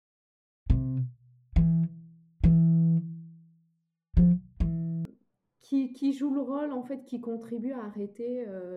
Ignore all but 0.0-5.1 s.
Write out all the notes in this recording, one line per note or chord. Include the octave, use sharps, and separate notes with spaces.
C3
E3
E3
F3
E3